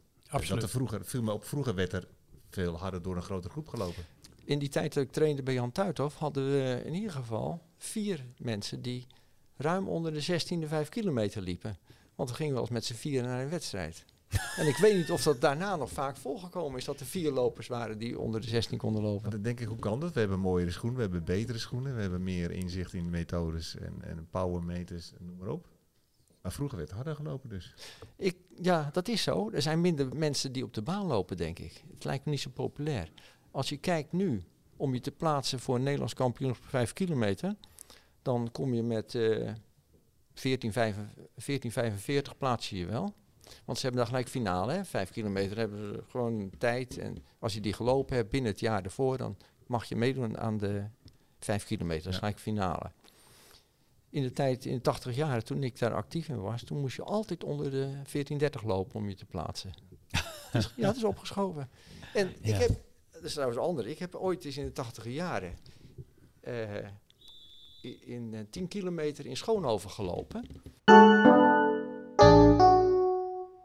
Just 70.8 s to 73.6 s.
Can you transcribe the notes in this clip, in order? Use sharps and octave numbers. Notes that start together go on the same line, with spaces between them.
G#3 F#4 A4 A5 F#6
B3 D4
A1 D4 G#4 D5
F#4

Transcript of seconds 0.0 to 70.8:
Dat Absoluut. er vroeger, viel me op, vroeger werd er veel harder door een grotere groep gelopen. In die tijd dat ik trainde bij Jan Tuithoff hadden we in ieder geval vier mensen die ruim onder de 16e 5 kilometer liepen. Want we gingen wel eens met z'n vieren naar een wedstrijd. en ik weet niet of dat daarna nog vaak volgekomen is dat er vier lopers waren die onder de 16 konden Maar lopen. dan denk ik, hoe kan dat? We hebben mooiere schoenen, we hebben betere schoenen, we hebben meer inzicht in methodes en, en powermeters, en noem maar op. Maar vroeger werd harder gelopen dus. Ik, ja, dat is zo. Er zijn minder mensen die op de baan lopen, denk ik. Het lijkt me niet zo populair. Als je kijkt nu om je te plaatsen voor een Nederlands kampioen op 5 kilometer, dan kom je met eh 14,45 14,45 plaats je je wel. Want ze hebben dan gelijk finale, hè? vijf kilometer hebben ze gewoon tijd. En als je die gelopen hebt binnen het jaar ervoor, dan mag je meedoen aan de vijf kilometer. Dat is Ja. gelijk finale. In de tijd, in de 80 jaren, toen ik daar actief in was, toen moest je altijd onder de 1430 lopen om je te plaatsen. Dus, ja, dat is opgeschoven. En ik heb, dat is trouwens anders, ik heb ooit eens in de 80 jaren eh, in eh, 10 kilometer in Schoonhoven gelopen.